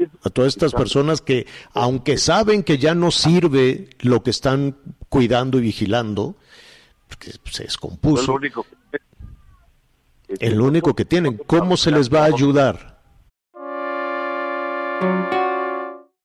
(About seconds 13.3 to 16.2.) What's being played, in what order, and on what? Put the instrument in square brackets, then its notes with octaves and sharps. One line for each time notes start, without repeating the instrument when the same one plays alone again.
[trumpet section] C#4 F4 D5
[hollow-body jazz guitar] F#3
F#4